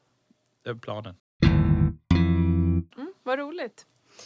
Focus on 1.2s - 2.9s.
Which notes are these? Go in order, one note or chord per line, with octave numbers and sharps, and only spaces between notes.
G1 D#2 A2 E3
F2 E3